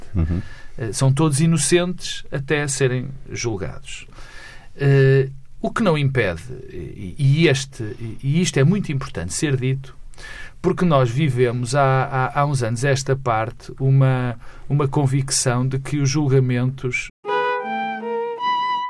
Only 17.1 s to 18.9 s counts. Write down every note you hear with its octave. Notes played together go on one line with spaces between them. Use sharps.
G#4 B4
A3 G5
A#4
B5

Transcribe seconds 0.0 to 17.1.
Uhum. Uh, são todos inocentes até serem julgados. o que não impede, e, este, e isto é muito importante ser dito, Porque nós vivemos há, há, há uns anos esta parte uma, uma convicção de que os julgamentos